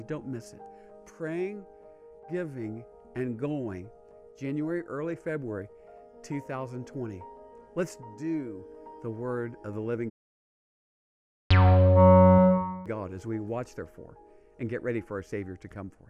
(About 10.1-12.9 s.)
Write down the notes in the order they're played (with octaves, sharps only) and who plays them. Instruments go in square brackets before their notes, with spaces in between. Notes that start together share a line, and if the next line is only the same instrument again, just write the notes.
[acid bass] F#2
[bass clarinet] F#3